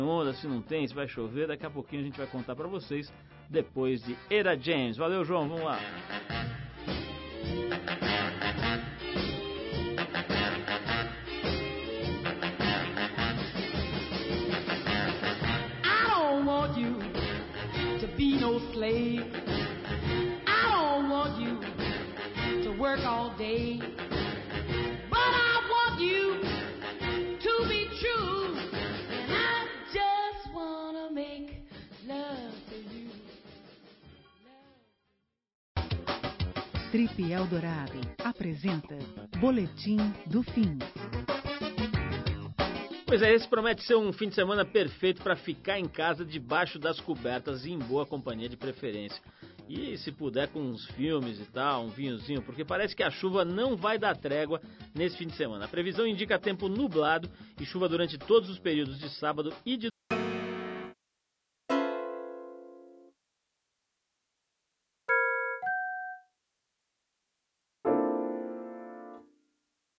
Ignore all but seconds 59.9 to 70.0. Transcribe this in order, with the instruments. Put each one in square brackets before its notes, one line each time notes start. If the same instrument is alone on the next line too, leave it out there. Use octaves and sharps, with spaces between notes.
[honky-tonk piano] G#1 F#3 A3 A#3 E6 D#7
[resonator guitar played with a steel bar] C#4 F4 A4 B4 C5 E5
[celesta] A#4 C5 B5 F6 G#6 C#7
F#5 G6
[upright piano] A#3 C4 D4 E4 F4 A4